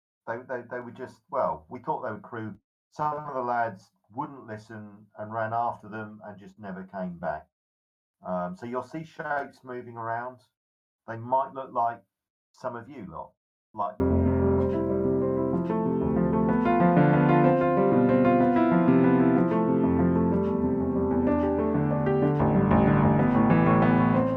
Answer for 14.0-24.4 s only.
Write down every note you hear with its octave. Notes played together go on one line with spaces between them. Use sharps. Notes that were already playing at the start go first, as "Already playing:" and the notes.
Already playing: F2 C3 G3
F1
C3
G3
C4
E4
G3
C3
C4
E4
F3
A3
C3
D2
F3
A3
B3
F4
F3
D3
B3
F4
C4
F4
G3
B2
C4
F4
B3
E4
F3
C3
B3
E4
F3
A3
C3
F2
F3
A3
G3
E2
C3
E2
G3
E2
D4
G4
A3
D3
D4
G4
D3
A1
G2
A1
D3
A1
B3
A2
E3
A2
B3
A2
C4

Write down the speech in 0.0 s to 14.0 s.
they, they they were just well, we thought they were crew. Some of the lads wouldn't listen and ran after them and just never came back. Um, so you'll see shapes moving around. They might look like some of you lot, like